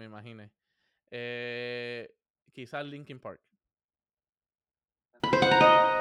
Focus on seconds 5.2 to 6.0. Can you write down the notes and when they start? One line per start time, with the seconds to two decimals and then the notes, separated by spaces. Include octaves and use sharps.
5.24 B5
5.33 C5
5.42 F#5
5.51 A#5
5.61 D#5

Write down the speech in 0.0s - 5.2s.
me imagine. Eh, quizás Linkin Park. la